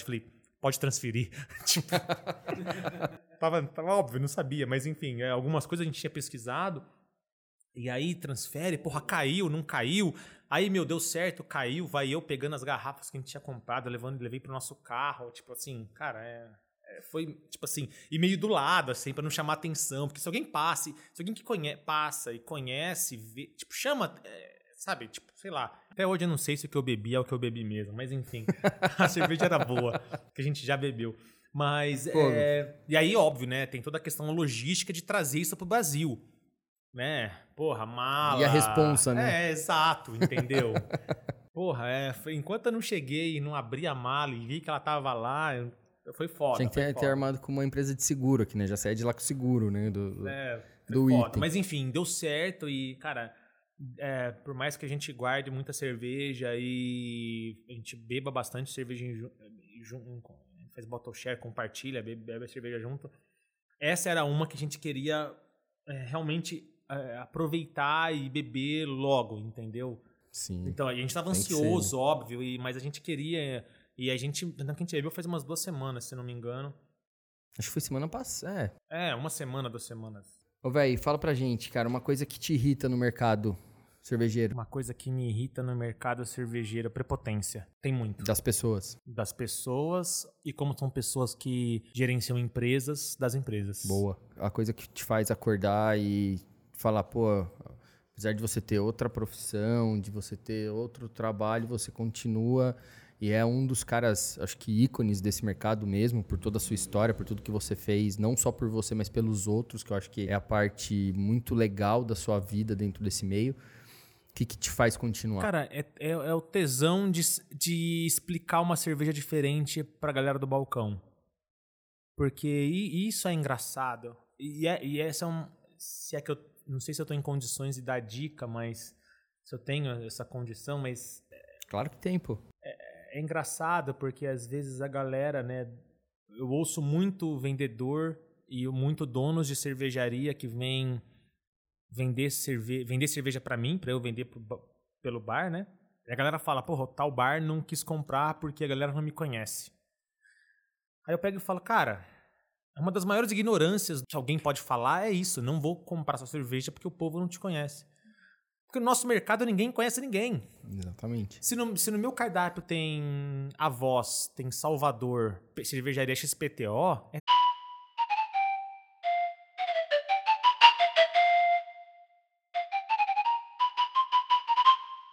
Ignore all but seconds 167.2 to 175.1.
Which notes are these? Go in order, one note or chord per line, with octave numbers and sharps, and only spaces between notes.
B5
A#5
G#5
A5
G5
F5
F#5
F5
E5
D5
G5
A5
B5
A#5
F5
E5
F5
F5
G5
A5
G#5
G5
G#5
A#5
B5
B5
C6
B5
B5
A#5
B5
C6